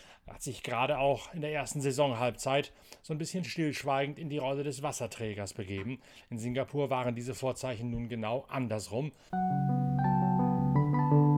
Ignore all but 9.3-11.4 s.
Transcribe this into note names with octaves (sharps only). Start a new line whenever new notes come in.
F#3 F#5
C#3
B3
C#2
G5
F#3 A5
F#3
B3
C#2
D3 B5
B3 B5
A5
D3